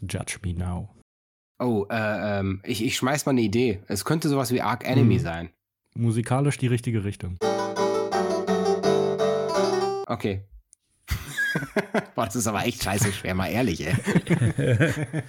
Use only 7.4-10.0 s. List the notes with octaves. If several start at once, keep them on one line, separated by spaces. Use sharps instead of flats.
A2 G3 C#4 A4
B4
A2 G3 C#4 B4
A4
G2 F#3 A3 G4
E4
G2 F#3 A3
G4
G2 D3 A3 E4
G2 D3 A3
E4
B2 G3 C#4 D4
E4
F#4
G4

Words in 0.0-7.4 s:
Judge me now. Oh, äh, ähm, ich, ich schmeiß mal eine Idee. Es könnte sowas wie Arc Enemy Hm. sein. Musikalisch die richtige Richtung.